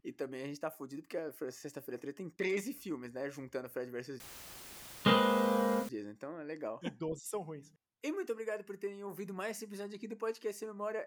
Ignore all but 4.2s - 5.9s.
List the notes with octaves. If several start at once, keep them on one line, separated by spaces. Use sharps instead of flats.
G#3 A#3 C4 B4